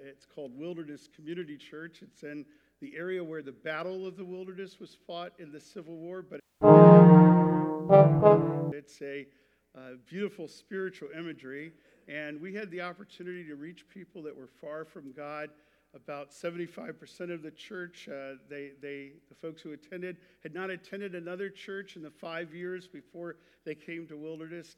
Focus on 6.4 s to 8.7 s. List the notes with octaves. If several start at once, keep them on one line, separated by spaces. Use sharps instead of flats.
D#3 F3 G#3
D3 E3 G3
D3 E3 G#3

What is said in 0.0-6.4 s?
It's called Wilderness Community Church. It's in the area where the Battle of the Wilderness was fought in the Civil War, but